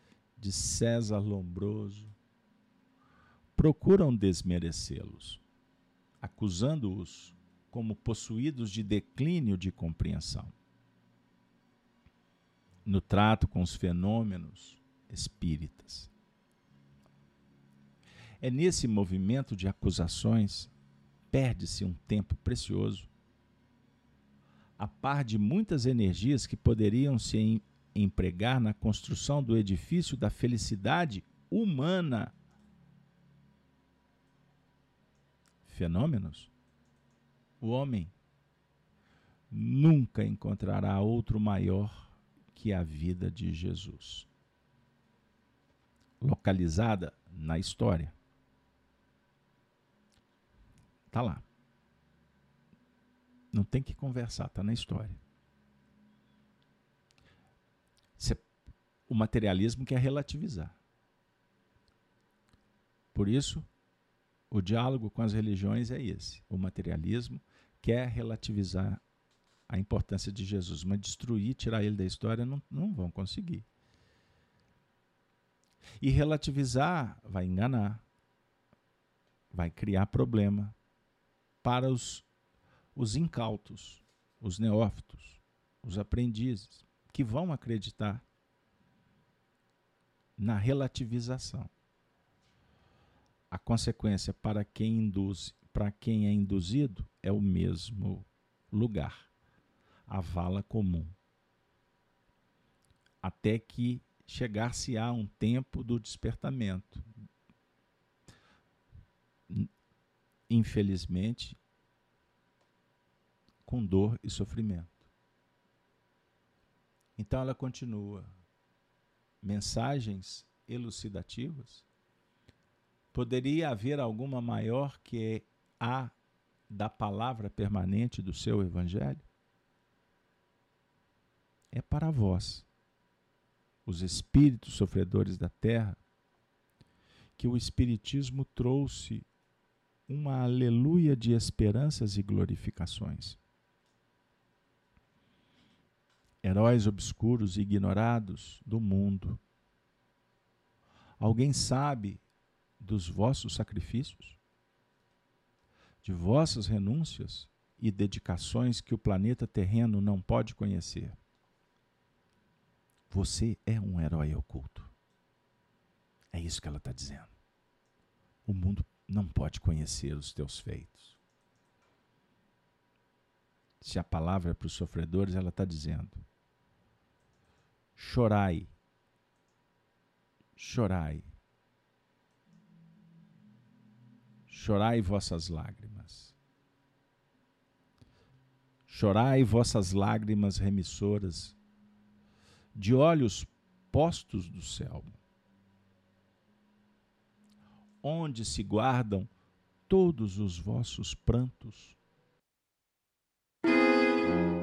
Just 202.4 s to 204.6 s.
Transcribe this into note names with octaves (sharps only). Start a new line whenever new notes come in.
B3 C4 E4 G#4
F2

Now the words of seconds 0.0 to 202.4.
de César Lombroso, procuram desmerecê-los, acusando-os como possuídos de declínio de compreensão. No trato com os fenômenos espíritas. É nesse movimento de acusações perde-se um tempo precioso, a par de muitas energias que poderiam se em, empregar na construção do edifício da felicidade humana. Fenômenos o homem nunca encontrará outro maior que a vida de Jesus. Localizada na história. Está lá. Não tem que conversar, está na história. O materialismo quer relativizar. Por isso, o diálogo com as religiões é esse. O materialismo quer relativizar a importância de Jesus, mas destruir, tirar ele da história, não, não vão conseguir. E relativizar vai enganar, vai criar problema para os, os incautos, os neófitos, os aprendizes, que vão acreditar na relativização. A consequência para quem induz para quem é induzido é o mesmo lugar, a vala comum. Até que chegar-se-á um tempo do despertamento. Infelizmente, com dor e sofrimento. Então ela continua. Mensagens elucidativas. Poderia haver alguma maior que há da palavra permanente do seu evangelho? É para vós, os espíritos sofredores da terra, que o Espiritismo trouxe uma aleluia de esperanças e glorificações. Heróis obscuros e ignorados do mundo. Alguém sabe dos vossos sacrifícios? de vossas renúncias e dedicações que o planeta terreno não pode conhecer. Você é um herói oculto. É isso que ela está dizendo. O mundo não pode conhecer os teus feitos. Se a palavra é para os sofredores, ela está dizendo: chorai, chorai chorai vossas lágrimas. Chorai vossas lágrimas remissoras, de olhos postos do céu, onde se guardam todos os vossos prantos